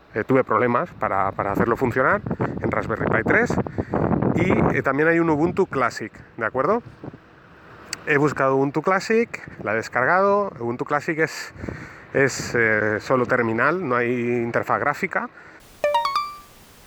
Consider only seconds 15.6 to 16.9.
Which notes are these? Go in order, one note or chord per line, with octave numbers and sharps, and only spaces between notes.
D5
A#5
C#6
D6